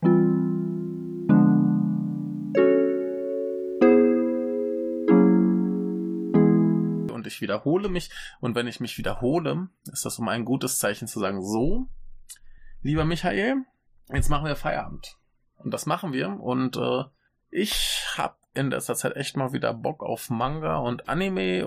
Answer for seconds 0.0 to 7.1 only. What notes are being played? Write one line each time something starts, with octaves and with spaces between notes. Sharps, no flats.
E3 G3 C4 F4
D3 F3 G#3 B3 D4
C#4 F#4 A4 C#5
B3 E4 G#4 C5
F#3 A#3 C#4 E4 G#4
E3 G#3 B3 E4 G#4